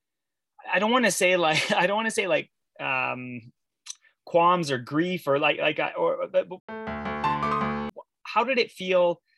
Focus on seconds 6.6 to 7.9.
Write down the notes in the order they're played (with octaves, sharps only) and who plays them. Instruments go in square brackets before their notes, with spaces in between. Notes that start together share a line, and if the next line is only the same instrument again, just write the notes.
[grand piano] A3
D2
D2
D3 A5 C6
A3 D6
C6 D#6
D2